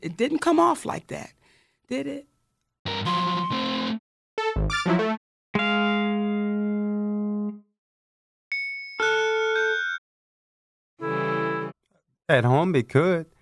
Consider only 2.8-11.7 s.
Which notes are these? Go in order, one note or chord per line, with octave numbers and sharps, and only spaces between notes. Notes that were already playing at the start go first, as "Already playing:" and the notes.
G2 A#4
F3 F#3 C6
A3 C4
A4
G#1
D6 F6 A6
F3 F#3 E4
A3
G#3 F5
C#7
A4 F6 F#6
G6
C#3 E3 G3 E4 A4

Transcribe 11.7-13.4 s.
At home, it could.